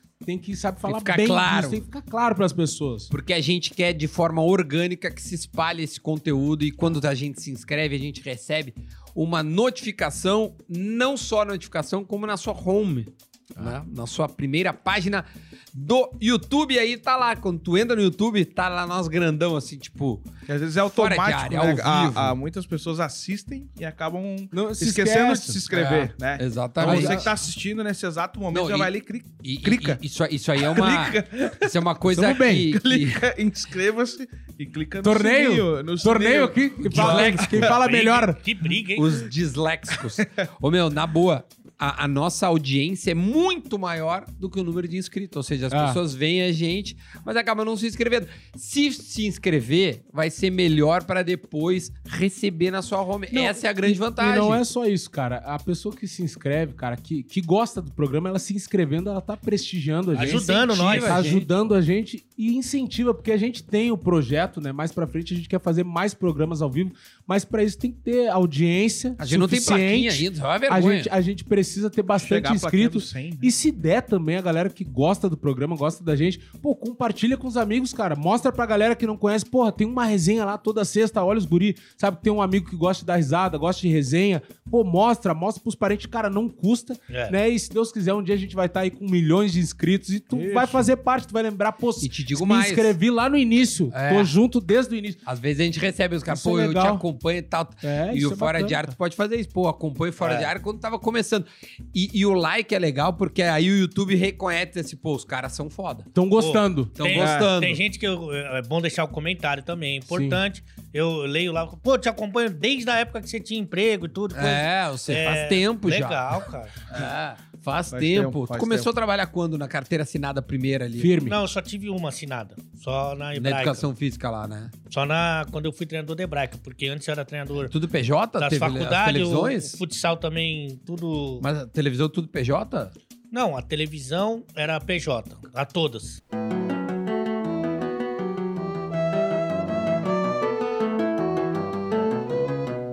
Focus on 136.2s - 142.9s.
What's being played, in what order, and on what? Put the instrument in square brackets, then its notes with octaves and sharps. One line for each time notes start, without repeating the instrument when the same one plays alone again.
[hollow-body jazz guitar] A2 [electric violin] B4
[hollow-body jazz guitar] F#3
C#4
F#3
[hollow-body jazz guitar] A3 [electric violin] F#4
[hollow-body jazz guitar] A3
[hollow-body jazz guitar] E2 [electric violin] E4
[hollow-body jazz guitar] B3
[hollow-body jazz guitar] B3 [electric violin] F#4
[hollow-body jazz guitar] B3
[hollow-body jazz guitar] F#3 [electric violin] G4
[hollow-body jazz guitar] F#3
[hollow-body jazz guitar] E2 [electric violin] G4
[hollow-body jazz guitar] E2
[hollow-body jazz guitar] E3 [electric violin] E5
[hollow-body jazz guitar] G3
E3
F#2
[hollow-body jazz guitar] A2 [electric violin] E5
[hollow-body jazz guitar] E3
[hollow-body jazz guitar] F#3 [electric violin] D5
[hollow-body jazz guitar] B2
[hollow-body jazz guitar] B3 [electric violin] A4
[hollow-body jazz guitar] B3
A3
E4
[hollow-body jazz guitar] E2 [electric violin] F#4
[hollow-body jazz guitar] E3
[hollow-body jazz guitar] G2 [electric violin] G4
[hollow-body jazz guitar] G2
[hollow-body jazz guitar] A3 [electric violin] A4
[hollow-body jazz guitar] B2
[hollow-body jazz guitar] C#2 [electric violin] B4
[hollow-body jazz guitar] C#3
B2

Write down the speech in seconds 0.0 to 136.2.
Tem que, sabe, falar ficar bem claro. disso, tem que ficar claro pras pessoas. Porque a gente quer de forma orgânica que se espalhe esse conteúdo e quando a gente se inscreve, a gente recebe uma notificação, não só notificação, como na sua home, né? na sua primeira página do YouTube. Aí tá lá, quando tu entra no YouTube, tá lá nós grandão, assim, tipo, Que às vezes é automático, área, né? ao A- vivo. a- muitas pessoas assistem e acabam Não, se esquecendo esquece. de se inscrever, né? Então exatamente. você que tá assistindo nesse exato momento Não, já e- vai ali, clica, E- e- clica. e- isso, isso aí é uma. Clica. Isso é uma coisa Tamo bem. que. que- clica, inscreva-se e clica no Torneio? sininho, no Torneio aqui. Quem fala, quem fala melhor. Que briga, hein? Os disléxicos. Ô, meu, na boa, a, a nossa audiência é muito maior do que o número de inscritos. Ou seja, as Ah. pessoas veem a gente, mas acabam não se inscrevendo. Se se inscrever, vai ser melhor para depois receber na sua home. Não, Essa é a grande E vantagem. não é só isso, cara. A pessoa que se inscreve, cara, que, que gosta do programa, ela se inscrevendo, ela tá prestigiando a gente. Ajudando nós. Tá a gente. ajudando a gente e incentiva, porque a gente tem o projeto, né? Mais pra frente a gente quer fazer mais programas ao vivo, mas pra isso tem que ter audiência. A gente não tem plaquinha ainda, só é uma A vergonha. gente, a gente precisa ter bastante inscritos. 100, né? E se der também, a galera que gosta do programa, gosta da gente, pô, compartilha com os amigos, cara. Mostra pra galera que não conhece, porra, tem uma resenha lá toda sexta, olha os guri, sabe que tem um amigo que gosta de dar risada, gosta de resenha. Pô, mostra, mostra pros parentes, cara, não custa, É. né? E se Deus quiser, um dia a gente vai estar aí com milhões de inscritos e tu Isso. vai fazer parte, tu vai lembrar, pô, E te digo me mais. inscrevi lá no início, É. tô junto desde o início. Às vezes a gente recebe os caras, Isso pô, é eu te acompanho e tal. É, e o é Fora bacana, de tu pode fazer isso. Pô, acompanho Fora É. de Área quando tava começando. E, e o like é legal porque aí o YouTube reconhece esse, pô, os caras são foda. Tão gostando. Estão gostando. Tem gente que eu- é bom deixar o comentário também, é importante. Eu leio lá, pô, te acompanho desde a época que você tinha emprego e tudo. coisa. É, você É, faz tempo já. Legal, cara. É, faz, Faz tempo. tempo, tu faz começou tempo. a trabalhar quando? Na carteira assinada primeira ali? Firme. Não, eu só tive uma assinada. Só na Na hebraica. educação física lá, né? Só na, quando eu fui treinador de hebraica, porque antes eu era treinador Tudo PJ? das Teve as faculdades, o, televisões? o futsal também, tudo... Mas a televisão tudo PJ? Não, a televisão era PJ, a todas.